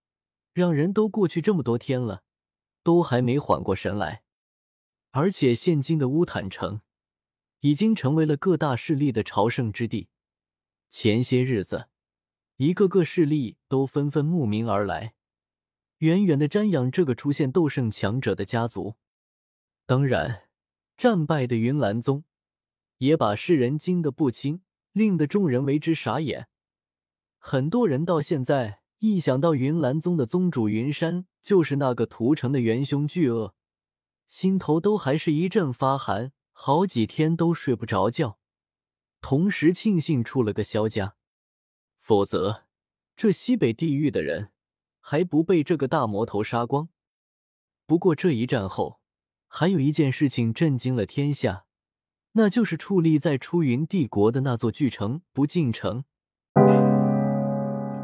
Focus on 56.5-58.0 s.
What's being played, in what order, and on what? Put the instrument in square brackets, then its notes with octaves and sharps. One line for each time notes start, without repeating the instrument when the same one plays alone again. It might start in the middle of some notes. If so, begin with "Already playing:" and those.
[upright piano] C#3 G#3 B3 G4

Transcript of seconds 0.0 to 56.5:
让人都过去这么多天了，都还没缓过神来。而且现今的乌坦城已经成为了各大势力的朝圣之地。前些日子，一个个势力都纷纷慕名而来，远远的瞻仰这个出现斗圣强者的家族。当然。战败的云岚宗也把世人惊得不轻，令得众人为之傻眼。很多人到现在一想到云岚宗的宗主云山就是那个屠城的元凶巨鳄，心头都还是一阵发寒，好几天都睡不着觉。同时庆幸出了个萧家，否则这西北地狱的人还不被这个大魔头杀光。不过这一战后。还有一件事情震惊了天下，那就是矗立在出云帝国的那座巨城不进城，